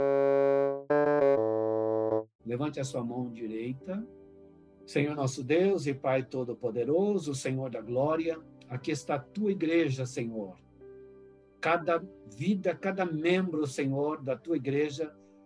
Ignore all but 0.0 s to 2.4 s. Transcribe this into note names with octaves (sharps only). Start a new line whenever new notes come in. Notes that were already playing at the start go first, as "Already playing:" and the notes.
Already playing: C#3
D3
D3
C#3
A2
A2